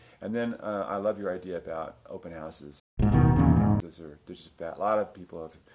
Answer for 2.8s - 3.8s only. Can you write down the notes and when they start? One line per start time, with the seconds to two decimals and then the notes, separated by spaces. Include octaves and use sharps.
2.99 A#1 G#2
3.12 D#1 B2 D#3
3.36 E2 A#2 C#3
3.57 G#2